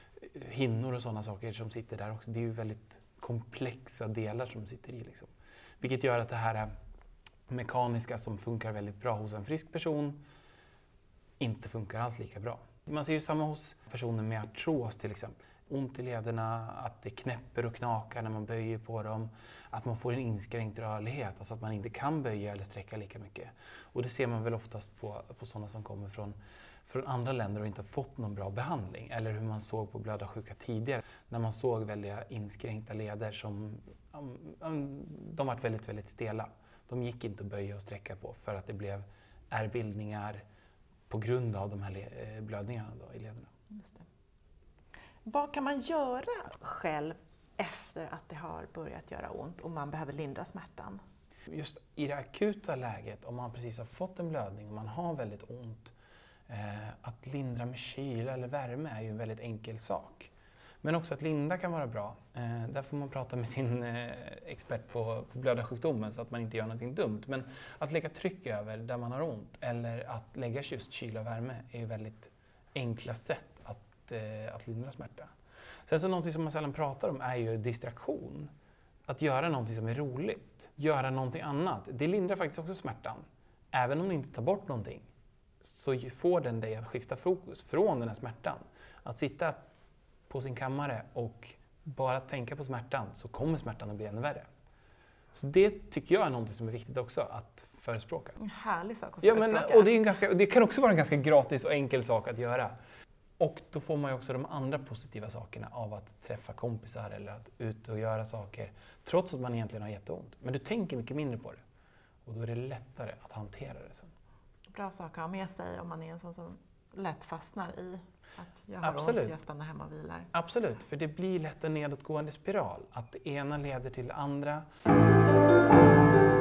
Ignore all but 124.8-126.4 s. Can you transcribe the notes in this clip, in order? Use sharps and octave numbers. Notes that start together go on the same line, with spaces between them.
A1 A2
G4
D4
F4
A1 G2 D3 A4
G4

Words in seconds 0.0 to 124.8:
eh, hinnor och sådana saker som sitter där också. Det är ju väldigt komplexa delar som sitter i. Liksom. Vilket gör att det här eh, mekaniska som funkar väldigt bra hos en frisk person inte funkar alls lika bra. Man ser ju samma hos personer med artros till exempel. Ont i lederna, att det knäpper och knakar när man böjer på dem. Att man får en inskränkt rörlighet, alltså att man inte kan böja eller sträcka lika mycket. Och det ser man väl oftast på, på sådana som kommer från, från andra länder och inte har fått någon bra behandling. Eller hur man såg på blödarsjuka tidigare, när man såg väldiga inskränkta leder som um, um, de var väldigt, väldigt stela. De gick inte att böja och sträcka på för att det blev ärrbildningar, på grund av de här eh, blödningarna då, i lederna. Just det. Vad kan man göra själv efter att det har börjat göra ont och man behöver lindra smärtan? Just i det akuta läget, om man precis har fått en blödning och man har väldigt ont, eh, att lindra med kyla eller värme är ju en väldigt enkel sak. Men också att linda kan vara bra. Eh, där får man prata med sin eh, expert på, på blödarsjukdomen så att man inte gör någonting dumt. Men att lägga tryck över där man har ont eller att lägga just kyla och värme är ju väldigt enkla sätt att, eh, att lindra smärta. Sen så någonting som man sällan pratar om är ju distraktion. Att göra någonting som är roligt, göra någonting annat, det lindrar faktiskt också smärtan. Även om du inte tar bort någonting så får den dig att skifta fokus från den här smärtan. Att sitta på sin kammare och bara tänka på smärtan så kommer smärtan att bli ännu värre. Så det tycker jag är någonting som är viktigt också att förespråka. En härlig sak att Ja, men, förespråka. och det, är en ganska, det kan också vara en ganska gratis och enkel sak att göra. Och då får man ju också de andra positiva sakerna av att träffa kompisar eller att ut och göra saker trots att man egentligen har jätteont. Men du tänker mycket mindre på det. Och då är det lättare att hantera det sen. Bra sak att ha med sig om man är en sån som lätt fastnar i att jag har Absolut. ont, jag stannar hemma och vilar. Absolut, för det blir lätt en nedåtgående spiral. Att det ena leder till det andra.